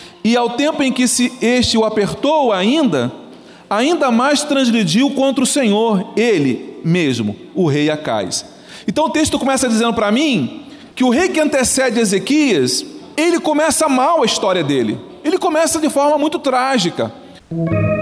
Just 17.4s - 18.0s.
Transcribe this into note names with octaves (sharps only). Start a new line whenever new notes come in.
E3
C#5
G#2 D#5